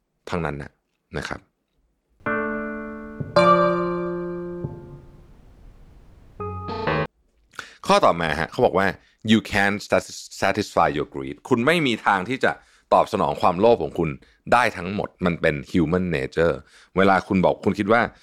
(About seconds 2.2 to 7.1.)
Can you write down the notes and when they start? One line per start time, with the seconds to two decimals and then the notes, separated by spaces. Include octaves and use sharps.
2.26 A3 D4
3.36 F3 D5 A#5 D6
6.40 F#2 G#4 D#6
6.69 A#3 A4
6.87 D#2 A3 B4 C#5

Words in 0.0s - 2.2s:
ทั้งนั้นนะนะครับ